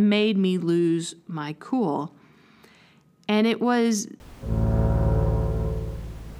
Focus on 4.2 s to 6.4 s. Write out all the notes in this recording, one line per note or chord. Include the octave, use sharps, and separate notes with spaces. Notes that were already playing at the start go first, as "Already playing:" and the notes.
A1 D2